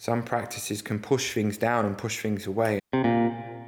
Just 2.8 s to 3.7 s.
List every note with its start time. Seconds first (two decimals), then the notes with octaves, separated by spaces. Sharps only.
2.93 C3
3.04 A#2